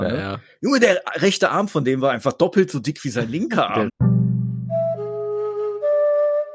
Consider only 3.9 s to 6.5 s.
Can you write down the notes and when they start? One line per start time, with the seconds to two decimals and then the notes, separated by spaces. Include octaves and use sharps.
4.01 B2 F3 G3
4.70 E5
4.96 G#4
5.81 D5